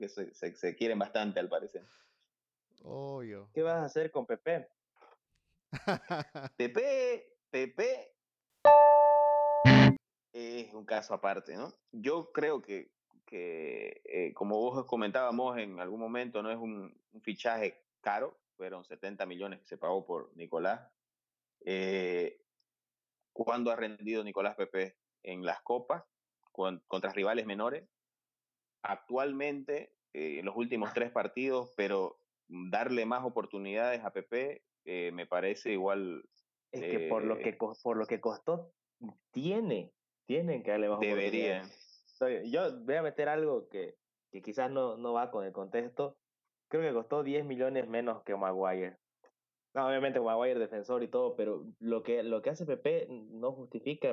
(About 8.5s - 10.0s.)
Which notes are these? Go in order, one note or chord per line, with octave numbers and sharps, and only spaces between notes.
D5 A5
C3 G#3